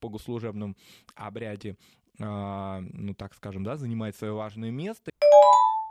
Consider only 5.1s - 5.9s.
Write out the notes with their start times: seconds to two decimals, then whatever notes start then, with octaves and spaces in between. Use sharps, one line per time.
5.22 D5
5.32 G#5
5.42 B5
5.53 A5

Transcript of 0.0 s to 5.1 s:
богослужебном обряде а, ну, так скажем, да, занимает свое важное место,